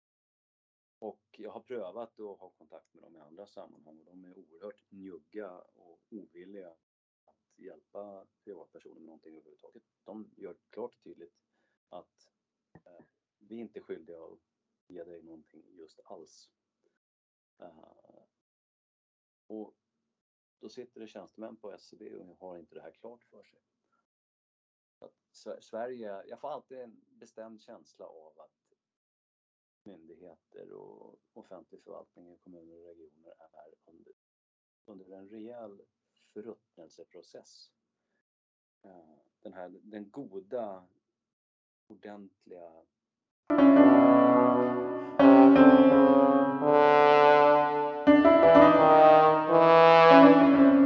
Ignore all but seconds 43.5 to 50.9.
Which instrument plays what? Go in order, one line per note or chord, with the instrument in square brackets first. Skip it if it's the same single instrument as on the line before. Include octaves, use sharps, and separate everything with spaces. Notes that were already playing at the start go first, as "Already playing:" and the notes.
Already playing: [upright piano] D4 E4 F4
C#4
[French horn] B2 [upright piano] D4
[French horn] C3 [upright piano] C#4
[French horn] D3 [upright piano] C4
[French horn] C#3 [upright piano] C4
[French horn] D3
[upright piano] D4
E4
[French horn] E3 [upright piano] E4
[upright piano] D4
D#4
[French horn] D#3
E3
[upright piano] C#4
D4
C#4
C#4
C4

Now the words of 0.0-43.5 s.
och jag har prövat att ha kontakt med dem i andra sammanhang och de är oerhört njugga och ovilliga att hjälpa privatpersoner med någonting överhuvudtaget. De gör klart och tydligt att uh, vi inte är skyldiga att ge dig någonting just alls. Uh, och då sitter det tjänstemän på SCB och har inte det här klart för sig. Att Sverige, jag får alltid en bestämd känsla av att myndigheter och offentlig förvaltning i kommuner och regioner är under, under en rejäl förruttnelseprocess. Uh, den här, den goda, ordentliga